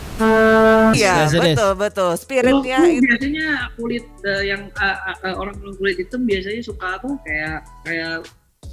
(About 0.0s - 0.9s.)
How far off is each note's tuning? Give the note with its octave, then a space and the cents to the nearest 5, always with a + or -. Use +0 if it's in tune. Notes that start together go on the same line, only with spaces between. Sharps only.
A3 +5